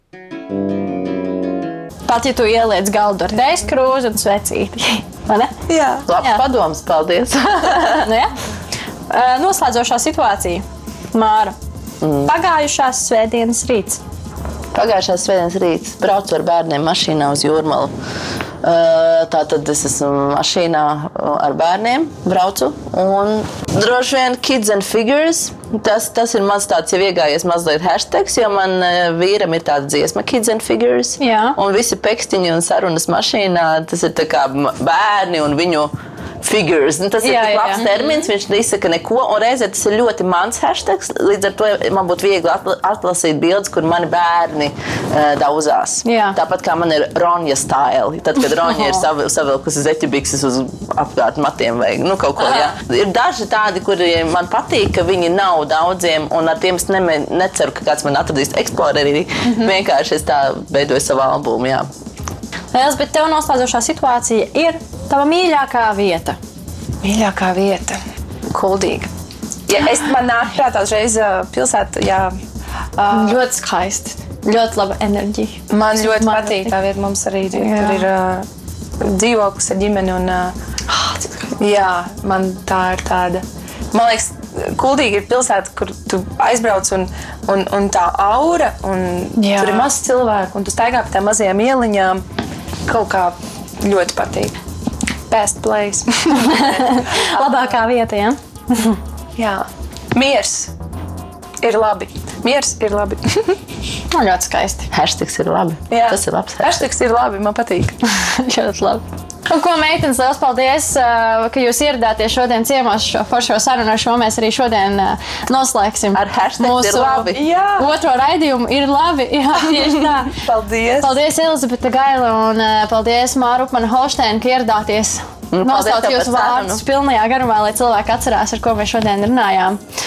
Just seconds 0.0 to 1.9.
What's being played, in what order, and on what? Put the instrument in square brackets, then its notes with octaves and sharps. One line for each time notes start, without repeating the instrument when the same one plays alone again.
[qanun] F#3
A3 C#4 E4
[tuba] G2 [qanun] D3
[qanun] F3 A#3
[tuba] F#2 [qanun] B2
[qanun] G3 C4 E4
G#3
C#4 F4
E3